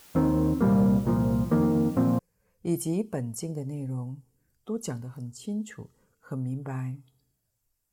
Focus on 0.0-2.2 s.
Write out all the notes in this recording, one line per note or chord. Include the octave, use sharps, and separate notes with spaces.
D#2 D#3 C4
C2 A#2 G3 A#3
C2 A#2 F3
F2 D#3 A#3
A#2 F3 C4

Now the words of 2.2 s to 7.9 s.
以及本经的内容，都讲得很清楚、很明白。